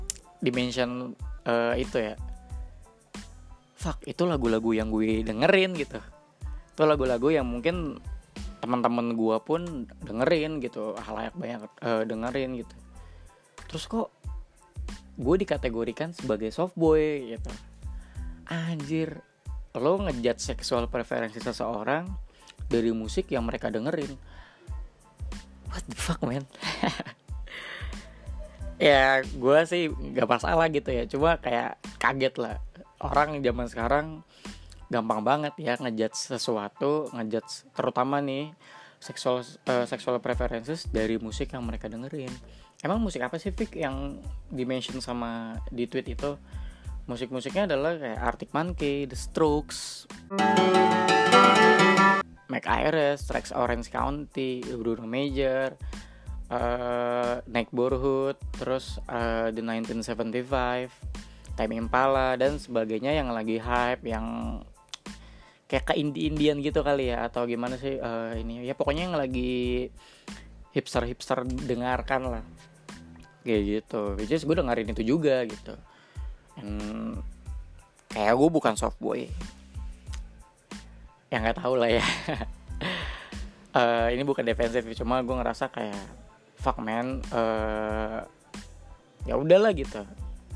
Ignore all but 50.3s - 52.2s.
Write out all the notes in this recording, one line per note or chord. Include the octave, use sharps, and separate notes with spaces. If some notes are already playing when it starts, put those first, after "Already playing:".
Already playing: G3
A2
F#3
A2
F#3
A2 A3
F#3
G3 B3
A2
A3
F#3
F#3 G3
G3